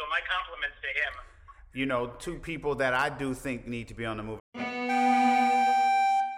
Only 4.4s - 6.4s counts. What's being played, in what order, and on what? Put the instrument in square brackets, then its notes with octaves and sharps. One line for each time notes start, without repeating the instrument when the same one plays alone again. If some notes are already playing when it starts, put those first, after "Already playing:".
[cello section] B3
[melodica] G5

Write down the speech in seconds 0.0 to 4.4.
So my compliments to him. You know, two people that I do think need to be on the move.